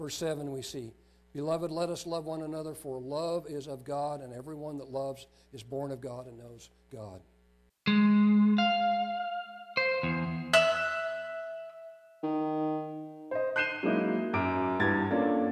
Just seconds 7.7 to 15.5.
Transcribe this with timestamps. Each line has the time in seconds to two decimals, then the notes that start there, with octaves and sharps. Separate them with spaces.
7.87 G#3
8.58 F5
9.77 C5
10.03 E2
10.53 E5 F#6
12.23 D#3
13.31 C5 D#5
13.56 F#6 G6 C7 D#7 E7 G7
13.83 F#3 G#3 A#3 D#4 E4
14.33 F#2 D6 D7
14.80 E2 G2 G#6 A6
15.11 A#3 C#4 D4 F4 A4